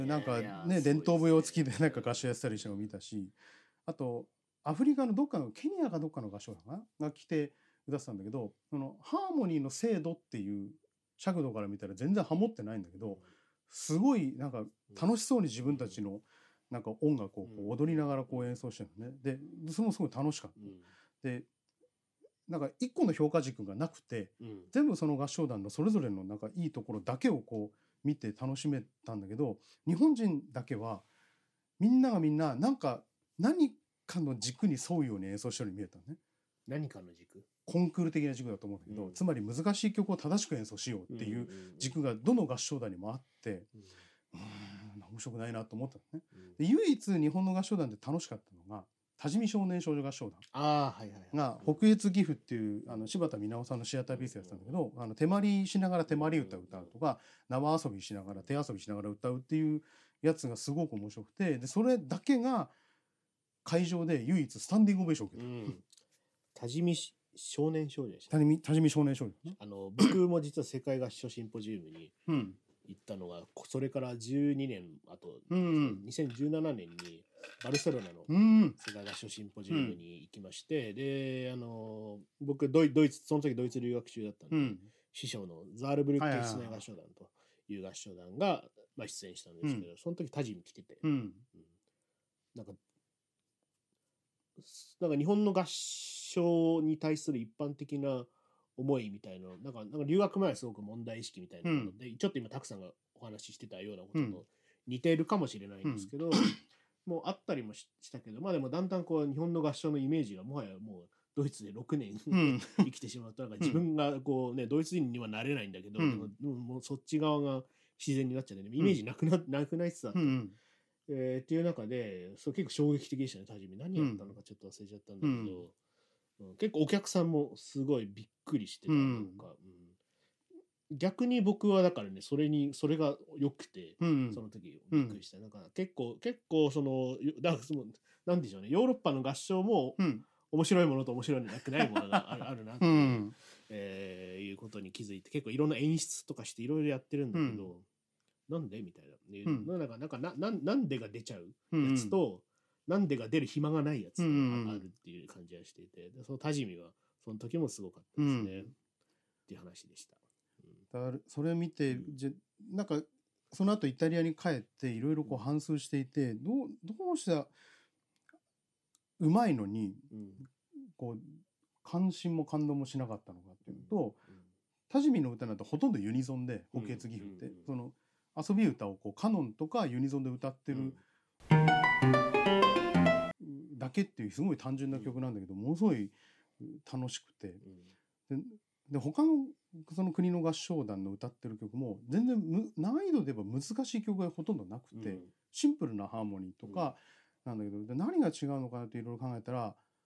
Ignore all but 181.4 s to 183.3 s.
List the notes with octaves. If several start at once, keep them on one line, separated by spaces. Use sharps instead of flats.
D#3
F#5
B5
C3
D5
G#4
G3
C5
F4
F2
E5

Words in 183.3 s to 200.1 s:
だけっていうすごい単純な曲なんだけど、ものすごい楽しくて。うん。でで他のその国の合唱団の歌ってる曲も全然む難易度で言えば難しい曲がほとんどなくて、うん。シンプルなハーモニーとかなんだけど、で何が違うのかなっていろいろ考えたら